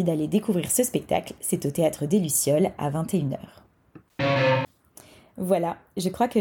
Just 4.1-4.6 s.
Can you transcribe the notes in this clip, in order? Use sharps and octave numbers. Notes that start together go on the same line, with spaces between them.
C#3
C3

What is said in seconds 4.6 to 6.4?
Voilà, je crois que